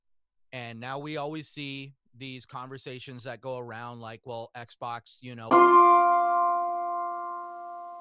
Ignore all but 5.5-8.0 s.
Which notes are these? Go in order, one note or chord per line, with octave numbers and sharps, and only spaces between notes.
F4 C6 D6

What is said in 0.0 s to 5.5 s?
And now we always see these conversations that go around like, well, Xbox, you know,